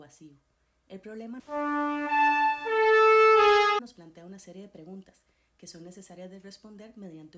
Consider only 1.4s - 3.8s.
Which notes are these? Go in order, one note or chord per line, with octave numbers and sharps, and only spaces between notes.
D4
A5
A4
G#4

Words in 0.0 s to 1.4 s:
vacío. El problema